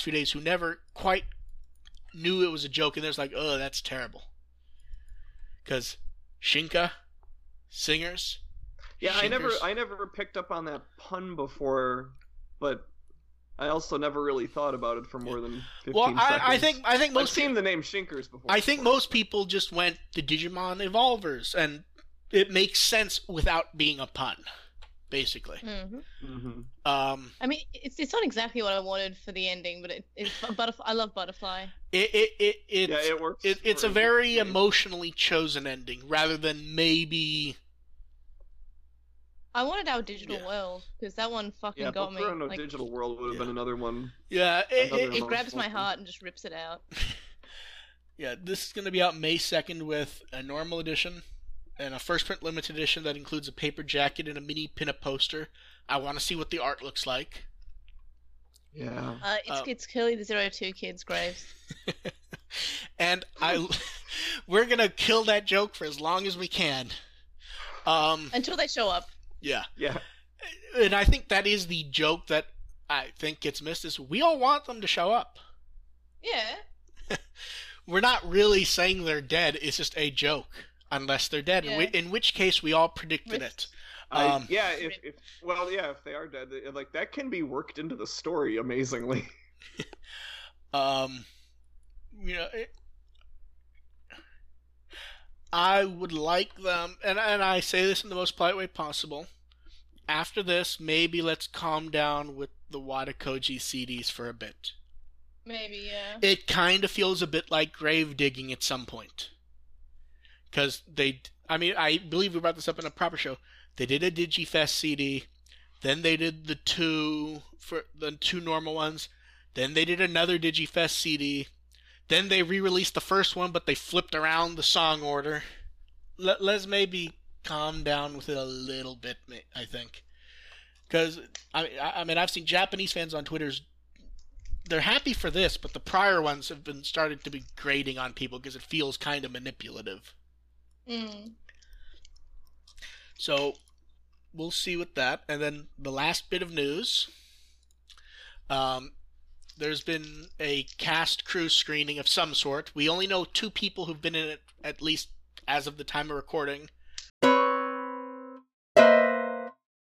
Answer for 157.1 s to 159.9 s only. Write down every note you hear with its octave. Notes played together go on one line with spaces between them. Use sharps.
C4 B4 C#5
A#3 B4 C5 D#5 E5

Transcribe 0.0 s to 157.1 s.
few days who never quite knew it was a joke, and they're just like, "Oh, that's terrible." Because Shinka, singers, Yeah, I never I never picked up on that pun before, but I also never really thought about it for more than 15 well, seconds. I, I think I think I've most seen the name Shinkers before. I think most people just went the Digimon Evolvers, and it makes sense without being a pun, basically. hmm hmm Um, I mean, it's it's not exactly what I wanted for the ending, but it, it's butterfly. I love butterfly. it it it it's, Yeah, it works. it, it's a for- very emotionally chosen ending, rather than maybe I wanted our digital Yeah. world because that one fucking Yeah, got but me. no Like, Digital World would have been another one. yeah it, Another it, it it- grabs my heart and just rips it out. yeah. This is going to be out May second with a normal edition and a first print limited edition that includes a paper jacket and a mini pinup poster. I want to see what the art looks like. Yeah. Uh, it's Uh, it's clearly the zero two kids' graves. and I, we're gonna kill that joke for as long as we can. Um, Until they show up. yeah, Yeah. and I think that is the joke that I think gets missed. Is we all want them to show up. Yeah. We're not really saying they're dead. It's just a joke, unless they're dead. In, Yeah. whi- in which case, we all predicted Rift. it. I, Um, yeah, if, if well, yeah, if they are dead, like that can be worked into the story amazingly. Um, you know, it, I would like them, and and I say this in the most polite way possible. After this, maybe let's calm down with the Wada Koji CDs for a bit. Maybe. Yeah. It kind of feels a bit like grave digging at some point, because they. I mean, I believe we brought this up in a proper show. They did a DigiFest CD, then they did the two for the two normal ones. Then they did another DigiFest CD. Then they re-released the first one, but they flipped around the song order. Let, let's maybe calm down with it a little bit. I think, because I, I I mean I've seen Japanese fans on Twitter's. They're happy for this, but the prior ones have been started to be grating on people because it feels kind of manipulative. Mm. So we'll see with that. And then the last bit of news. Um, there's been a cast crew screening of some sort. We only know two people who've been in it at least as of the time of recording.